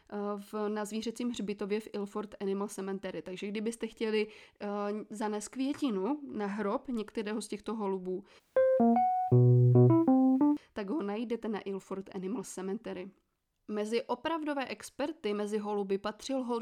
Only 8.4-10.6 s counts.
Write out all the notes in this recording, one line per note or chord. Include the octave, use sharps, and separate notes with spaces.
C5
A#3
F#5
B2
B2
E4
C4
D4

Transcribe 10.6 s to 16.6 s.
tak ho najdete na Ilford Animal Cemetery. Mezi opravdové experty mezi holuby patřil